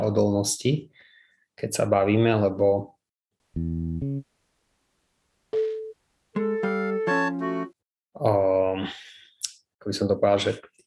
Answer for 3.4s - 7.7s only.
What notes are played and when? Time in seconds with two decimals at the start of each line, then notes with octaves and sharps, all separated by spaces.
3.56 E2
4.02 C#3
5.53 A4
6.36 G#3 A4
6.63 G3 F5
7.07 F3 C#4 C#5 A5
7.40 A3 F#4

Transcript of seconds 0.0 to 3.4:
odolnosti, keď sa bavíme, lebo